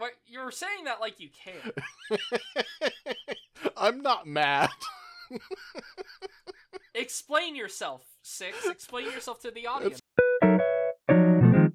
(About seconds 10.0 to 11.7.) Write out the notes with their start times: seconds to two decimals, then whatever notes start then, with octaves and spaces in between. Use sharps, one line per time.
10.19 B4
10.42 F#3 D#4 A4 A#4 C#5 E5
10.58 B4 C#5 E5
11.09 F3 F#3 D#4 C#5 D5
11.41 B2 F3 A3
11.52 D#3 F3 G#3 C4